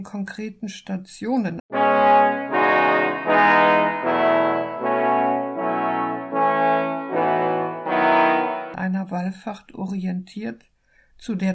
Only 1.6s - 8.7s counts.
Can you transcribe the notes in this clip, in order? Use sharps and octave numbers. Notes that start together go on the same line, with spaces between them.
B2 G#3 C#4
E2 C#3 G#3 D#4 F#4
E3 G#3 B3 D#4
E2 B2 F#3 A3 E4
B2 A3 C#4 F#4
B2 F#3 A3 C#4 E4
E3 A3 C#4
A2 E3 B3 D#4 F#4
D#3 F#3 B3 E4